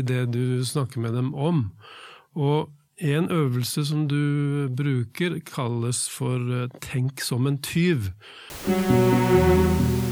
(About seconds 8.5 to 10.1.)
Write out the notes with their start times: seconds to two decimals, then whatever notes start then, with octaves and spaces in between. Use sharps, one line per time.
8.66 F#3 G3
8.90 B2
9.12 B3
9.34 E2
9.56 G3
9.79 B2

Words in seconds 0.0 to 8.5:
det du snakker med dem om. Og en øvelse som du bruker, kalles for eh, 'tenk som en tyv'.